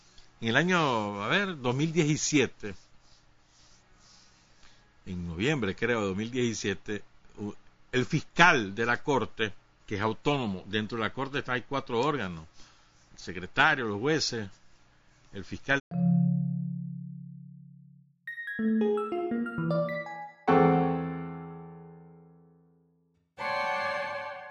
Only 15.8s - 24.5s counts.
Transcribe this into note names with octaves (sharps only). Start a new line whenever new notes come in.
C#3 F3
A#6
G#6
A3
G#4
E6
F4
A#3
F6
E3
D5
B6
G#5
E2 G#3 C4 A4 F#5 C#6
C#5 D5 F#5 G5 A5 C6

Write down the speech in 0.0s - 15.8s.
en el año, a ver, 2017, en noviembre creo, de 2017, el fiscal de la Corte, que es autónomo, dentro de la Corte hay cuatro órganos, el secretario, los jueces, el fiscal,